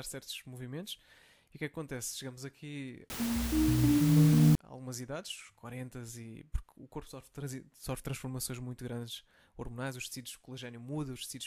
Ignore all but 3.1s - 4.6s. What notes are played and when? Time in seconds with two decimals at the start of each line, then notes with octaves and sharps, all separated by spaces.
3.20 A#3
3.36 B1
3.52 D#4
3.68 B2
3.84 D4
4.01 D#3
4.16 D#3
4.33 A#3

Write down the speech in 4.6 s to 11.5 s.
a algumas idades, 40 e. porque o corpo sofre, sofre transformações muito grandes hormonais, os tecidos de colagênio mudam, os tecidos